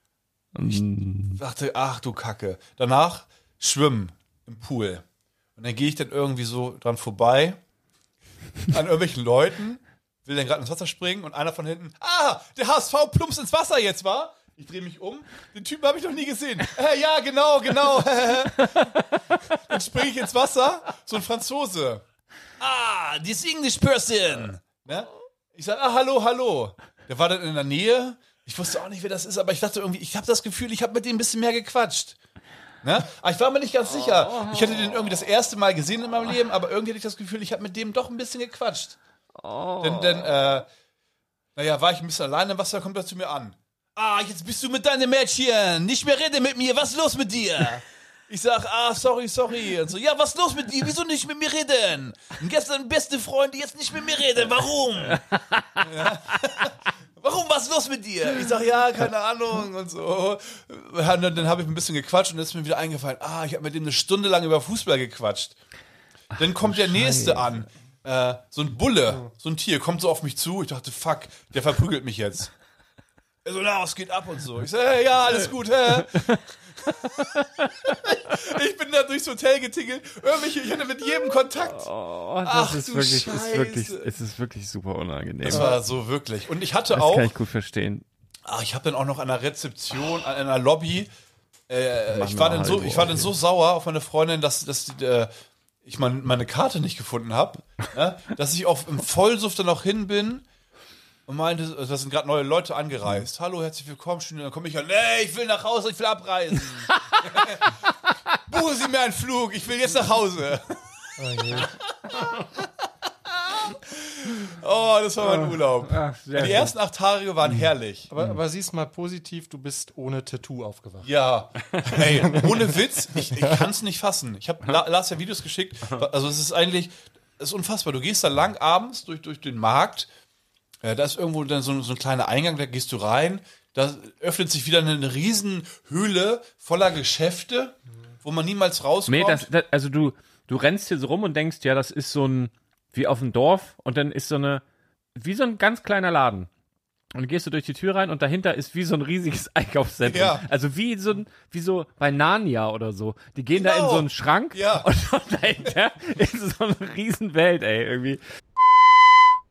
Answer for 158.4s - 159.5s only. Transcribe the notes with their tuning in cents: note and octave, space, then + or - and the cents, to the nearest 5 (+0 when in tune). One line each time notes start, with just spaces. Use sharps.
B5 +40